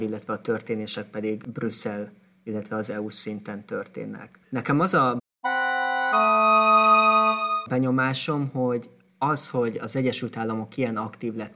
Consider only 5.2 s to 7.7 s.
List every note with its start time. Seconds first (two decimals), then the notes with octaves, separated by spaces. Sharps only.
5.44 C4 F#5 B5
6.12 A3 D#6